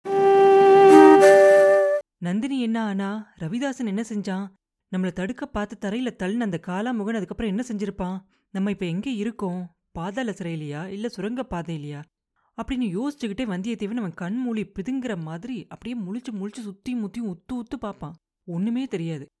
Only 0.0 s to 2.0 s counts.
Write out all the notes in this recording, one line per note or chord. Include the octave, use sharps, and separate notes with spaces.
G4
D#4
D5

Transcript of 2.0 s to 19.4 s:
நந்தினி என்ன ஆனா? ரவிதாசன் என்ன செஞ்சான்? நம்மள தடுக்க பார்த்து தரையில தள்ளின அந்த காலாமுகன் அதுக்கப்புறம் என்ன செஞ்சிருப்பான்? நம்ம இப்ப எங்க இருக்கோம்? பாதாள சிறையிலையா? இல்ல சுரங்க பாதையிலையா? அப்படின்னு யோசிச்சுக்கிட்டே வந்தியத்தேவன் அவன் கண் மூடி பிதுங்குற மாதிரி அப்படியே முழிச்சு முழிச்சு சுத்தி முத்தியும் உத்து உத்து பார்ப்பான். ஒண்ணுமே தெரியாது.